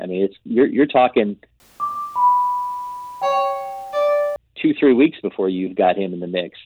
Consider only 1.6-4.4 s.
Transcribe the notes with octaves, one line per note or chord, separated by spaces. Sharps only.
D6
B5
C#5 G5
D5